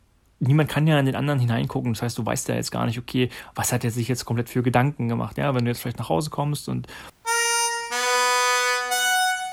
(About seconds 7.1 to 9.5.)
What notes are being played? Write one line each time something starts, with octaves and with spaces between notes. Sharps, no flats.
A#4
B3
F#5